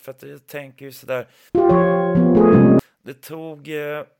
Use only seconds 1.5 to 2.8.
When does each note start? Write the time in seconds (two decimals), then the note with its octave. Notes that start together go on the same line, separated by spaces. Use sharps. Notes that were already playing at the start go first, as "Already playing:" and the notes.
1.55 F4 G4
1.69 F3 C#5
2.15 F3 B3
2.35 A3 G#4
2.52 C3 G3 G#3 C#4